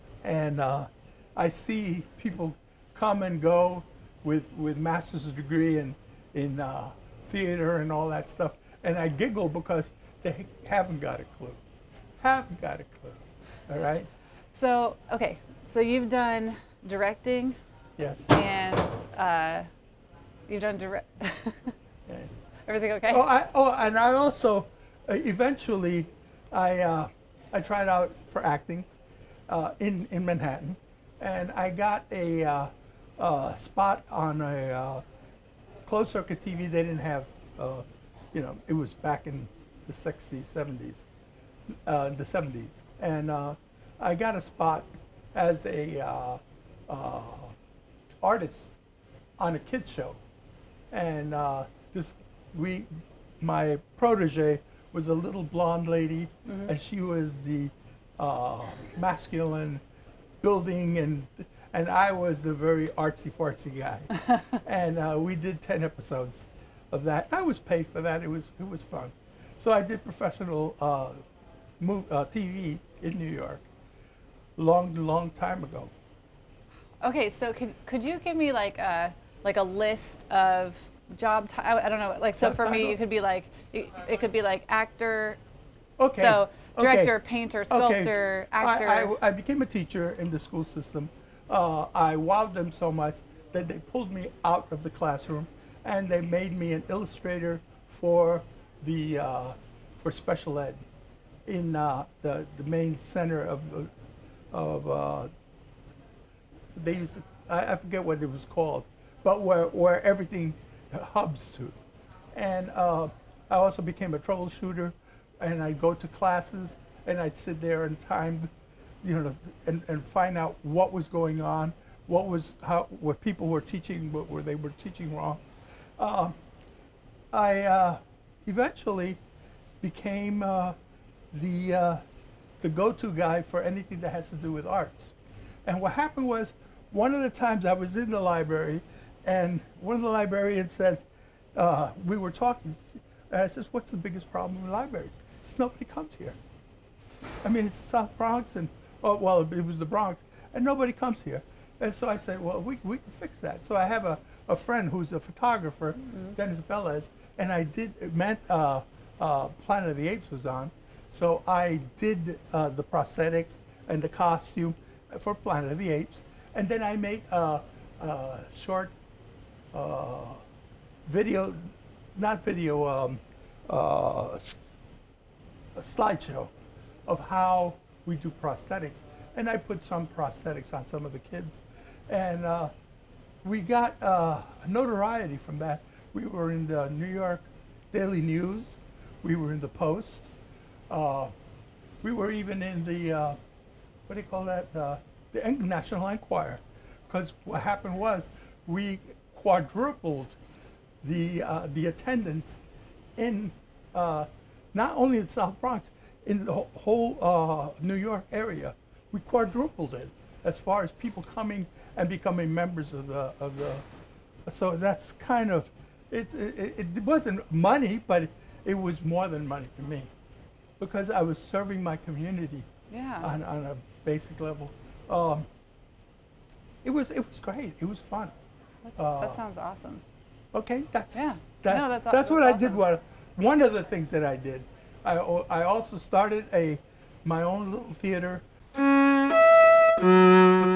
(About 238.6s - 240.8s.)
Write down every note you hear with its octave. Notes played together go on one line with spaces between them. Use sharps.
C#4
E5
F#3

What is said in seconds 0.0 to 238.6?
And uh, I see people come and go with with master's degree in in uh, theater and all that stuff, and I giggle because they haven't got a clue, haven't got a clue. All right? So okay, so you've done directing Yes. and uh, you've done direct. Okay. Everything okay? Oh, I, oh, and I also uh, eventually I uh, I tried out for acting uh, in in Manhattan, and I got a uh, spot on a uh, closed circuit TV. They didn't have, uh, you know, it was back in the '60s, '70s, uh, the '70s, and uh, I got a spot as a uh, uh, artist on a kids show. And uh, this we my protege was a little blonde lady and she was the uh, masculine building and and I was the very artsy fartsy guy and uh, we did 10 episodes of that. I was paid for that. It was it was fun. So I did professional uh, move, uh, TV in New York, long long time ago. Okay, so could could you give me like a like a list of job? T- I, I don't know. Like so Job for me, you could be like it, it could be like actor. Okay. So okay. director, painter, sculptor, I- actor. I, I became a teacher in the school system. Uh, I wowed them so much that they pulled me out of the classroom and they made me an illustrator for the uh, for special ed in uh, the the main center of of uh, they used to I, I forget what it was called, but where where everything hubs to. And uh, I also became a troubleshooter, and I'd go to classes and I'd sit there and time, you know, and, and find out what was going on, what was how what people were teaching, what were they were teaching wrong. Uh, I uh, eventually became uh, the uh, the go-to guy for anything that has to do with arts. And what happened was, one of the times I was in the library, and one of the librarians says, uh, we were talking, and I says, "What's the biggest problem in libraries?" He says, "Nobody comes here. I mean, it's the South Bronx, and oh, well, it was the Bronx, and nobody comes here." And so I said, "Well, we, we can fix that." So I have a, a friend who's a photographer, Dennis Velez, and I did it meant uh, uh, Planet of the Apes was on, so I did uh, the prosthetics and the costume for Planet of the Apes, and then I made a, a short uh, video, not video, um, uh, a slideshow of how we do prosthetics. And I put some prosthetics on some of the kids. And uh, we got uh, notoriety from that. We were in the New York Daily News, we were in the Post, uh, we were even in the, uh, what do you call that? Uh, the National Enquirer. Because what happened was we quadrupled the uh, the attendance in not only in South Bronx, in the whole uh, New York area. We quadrupled it as far as people coming and becoming members of the of the. So that's kind of it. It, it wasn't money, but it, it was more than money to me, because I was serving my community yeah. on, on a basic level. Um, it was it was great. It was fun. That's- uh, that sounds awesome. Okay, that's Yeah. That, No, that's aw- that's what that's I did. One one of the things that I did, I I also started a my own little theater